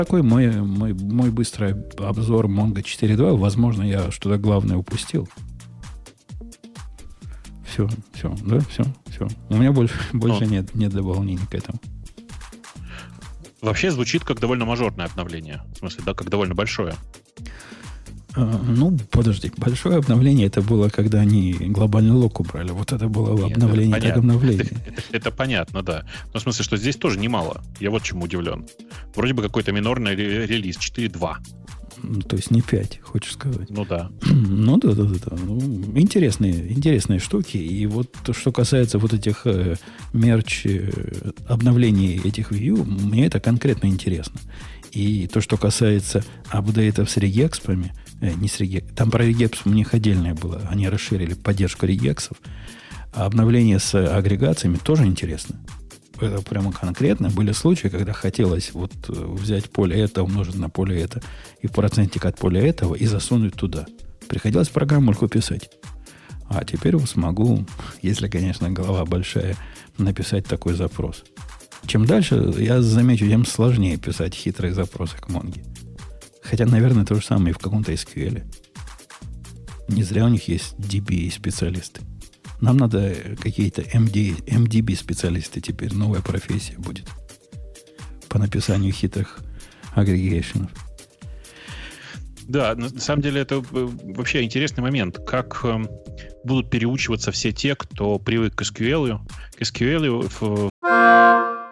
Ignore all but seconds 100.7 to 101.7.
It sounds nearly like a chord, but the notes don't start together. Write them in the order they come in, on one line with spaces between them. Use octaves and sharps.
F4 C5 A#3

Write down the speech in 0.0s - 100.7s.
такой мой, мой, мой быстрый обзор Mongo 4.2. Возможно, я что-то главное упустил. Все, все, да, все, все. У меня больше, больше нет, нет дополнений к этому. Вообще звучит как довольно мажорное обновление. В смысле, да, как довольно большое. А, ну, подожди, большое обновление это было, когда они глобальный лог убрали. Вот это было Нет, обновление, это так обновление. Это, понятно, да. Но в смысле, что здесь тоже немало. Я вот чему удивлен. Вроде бы какой-то минорный релиз 4.2. Ну, то есть не 5, хочешь сказать. Ну да. ну да, да, да. да. Ну, интересные, интересные штуки. И вот то, что касается вот этих э, мерч, э, обновлений этих view, мне это конкретно интересно. И то, что касается апдейтов с регекспами, э, не с регек, там про регекс у них отдельное было, они расширили поддержку регексов, а обновление с агрегациями тоже интересно. Это прямо конкретно. Были случаи, когда хотелось вот э, взять поле это, умножить на поле это, и процентик от поля этого, и засунуть туда. Приходилось программульку писать. А теперь смогу, если, конечно, голова большая, написать такой запрос. Чем дальше, я замечу, тем сложнее писать хитрые запросы к Монге. Хотя, наверное, то же самое и в каком-то SQL. Не зря у них есть DB специалисты. Нам надо какие-то MD, MDB специалисты теперь. Новая профессия будет. По написанию хитрых агрегейшенов. Да, на самом деле это э, вообще интересный момент. Как эм, будут переучиваться все те, кто привык к SQL, к SQL в,